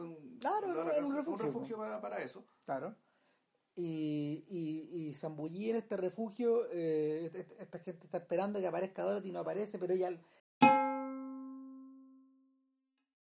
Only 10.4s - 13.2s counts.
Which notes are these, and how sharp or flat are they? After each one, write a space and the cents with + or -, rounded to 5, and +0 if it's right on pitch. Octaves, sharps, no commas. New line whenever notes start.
C4 +25 G#5 +25